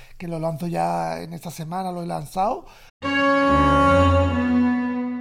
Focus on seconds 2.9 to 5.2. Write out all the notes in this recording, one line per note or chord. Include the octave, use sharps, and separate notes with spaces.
C#4 C#5
D2
F2
B3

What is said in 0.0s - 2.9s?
que lo lanzo ya en esta semana, lo he lanzado,